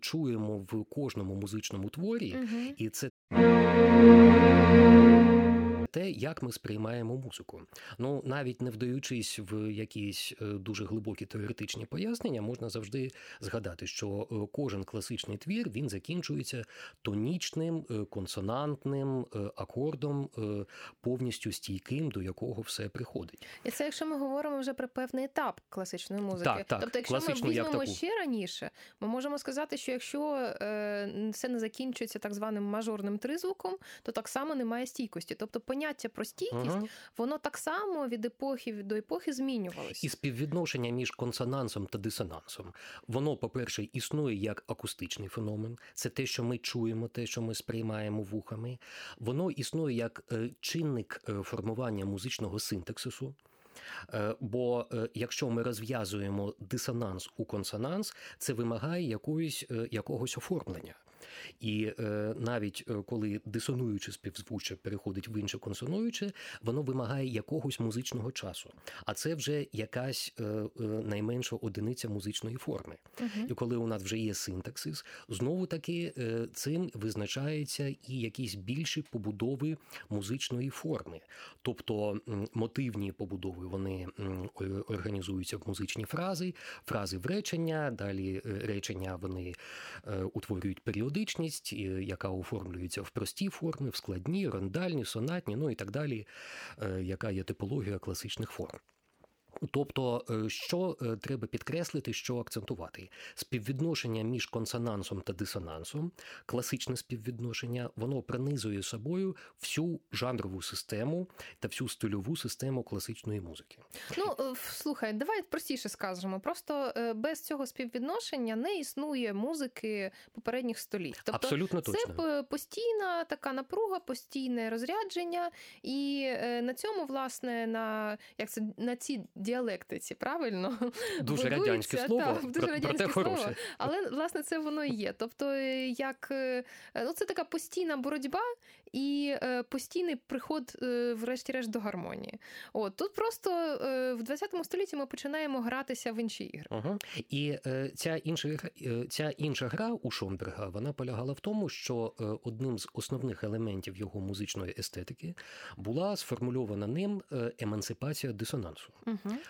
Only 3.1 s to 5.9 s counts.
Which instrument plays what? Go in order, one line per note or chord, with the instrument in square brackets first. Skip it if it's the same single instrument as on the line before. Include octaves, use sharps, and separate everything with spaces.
[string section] F2 A#3